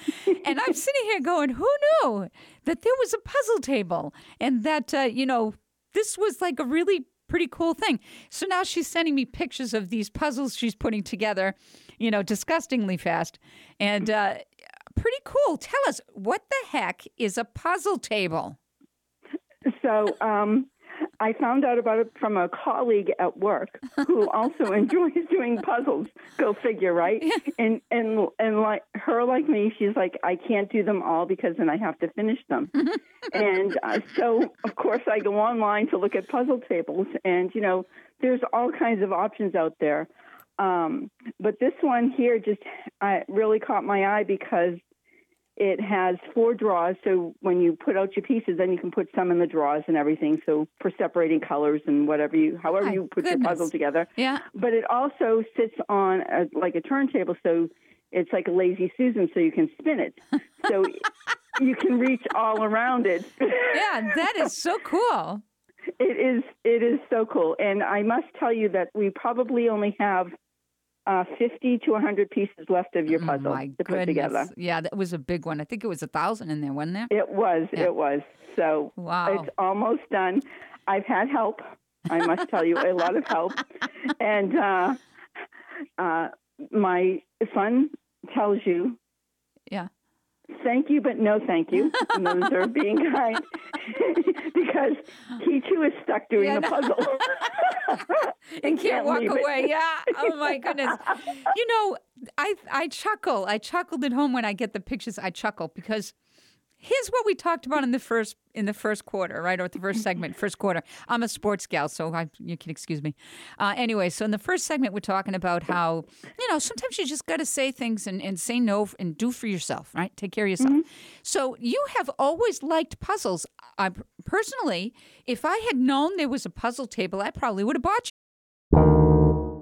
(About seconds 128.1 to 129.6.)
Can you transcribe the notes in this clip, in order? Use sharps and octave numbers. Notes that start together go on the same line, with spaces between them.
D2 D#3